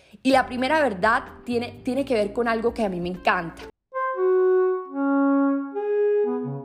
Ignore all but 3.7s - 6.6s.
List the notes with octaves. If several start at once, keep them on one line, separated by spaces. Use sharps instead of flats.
C5
F#4
C#4
G#4
B3
C#3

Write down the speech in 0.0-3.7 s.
Y la primera verdad tiene, tiene que ver con algo que a mí me encanta.